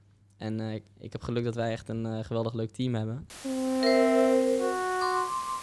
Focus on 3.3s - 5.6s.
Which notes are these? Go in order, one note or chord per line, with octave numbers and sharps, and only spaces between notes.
C4
A#4 C5 E5
F#4
C6 D6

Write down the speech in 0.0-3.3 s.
En ik, ik heb geluk dat wij echt een geweldig leuk team hebben.